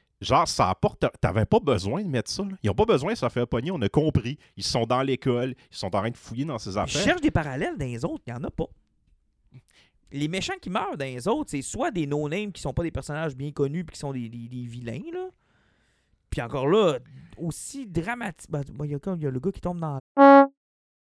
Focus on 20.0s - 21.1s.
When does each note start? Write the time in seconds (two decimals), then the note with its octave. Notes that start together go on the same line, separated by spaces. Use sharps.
20.18 C#4